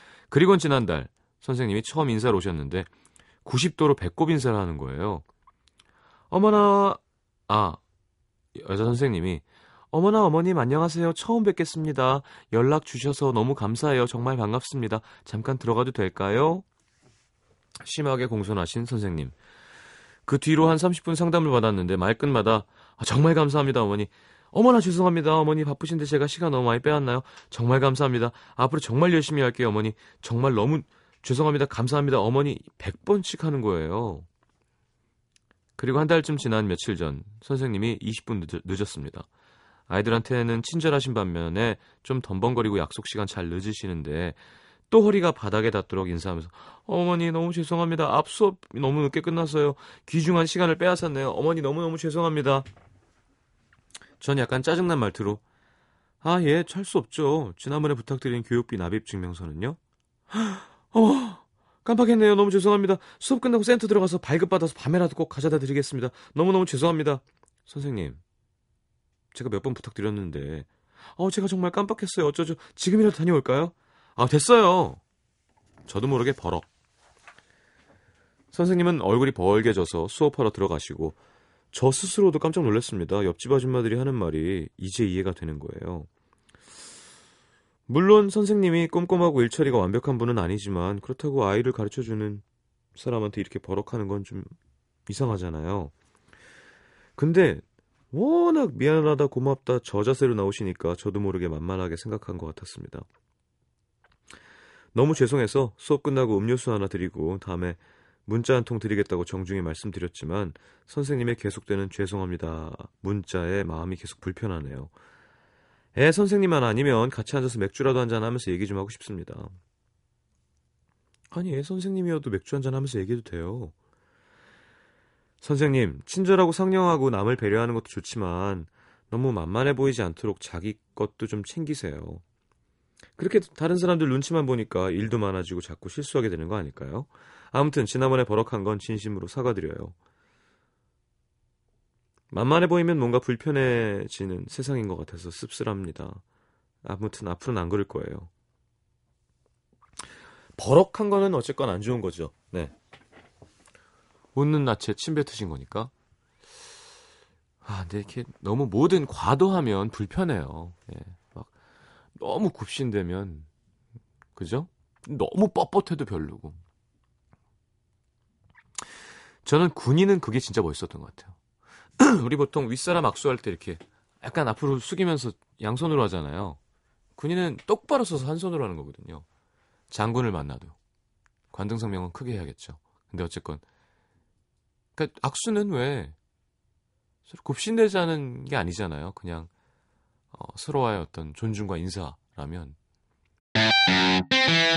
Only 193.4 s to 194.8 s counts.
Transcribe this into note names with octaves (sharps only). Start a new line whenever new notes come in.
A2
G5
F#2
C4
E3